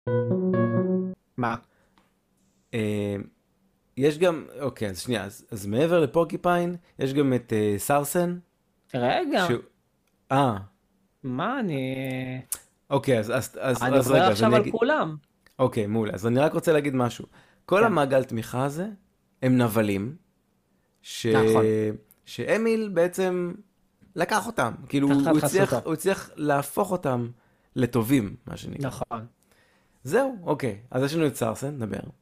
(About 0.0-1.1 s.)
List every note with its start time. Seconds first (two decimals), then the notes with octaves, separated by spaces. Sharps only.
0.07 A#2 B4
0.31 F#3
0.53 A#2 C#5
0.76 F#3